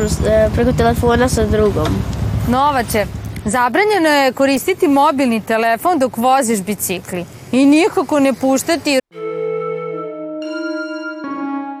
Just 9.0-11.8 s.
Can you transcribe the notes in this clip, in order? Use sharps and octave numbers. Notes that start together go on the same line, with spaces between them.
E3 A4
D#4
E4 F6
C#4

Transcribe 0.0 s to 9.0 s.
e, preko telefona sa drugom? Novače, zabranjeno je koristiti mobilni telefon dok voziš bicikli i nikako ne puštati